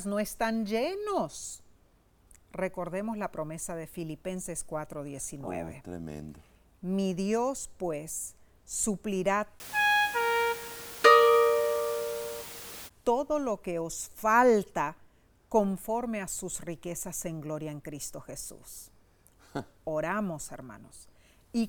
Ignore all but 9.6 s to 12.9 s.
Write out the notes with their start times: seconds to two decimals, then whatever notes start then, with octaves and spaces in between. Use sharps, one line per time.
9.74 G#5
10.15 A#4
11.04 A#4 D5 D#6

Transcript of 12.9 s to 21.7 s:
todo lo que os falta conforme a sus riquezas en gloria en Cristo Jesús. Oramos, hermanos, y